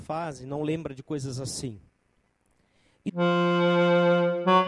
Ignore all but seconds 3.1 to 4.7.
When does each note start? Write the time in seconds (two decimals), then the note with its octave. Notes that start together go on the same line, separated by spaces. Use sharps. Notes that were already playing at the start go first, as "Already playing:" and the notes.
3.14 F3
4.46 F#3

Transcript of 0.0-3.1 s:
fase, não lembra de coisas assim? E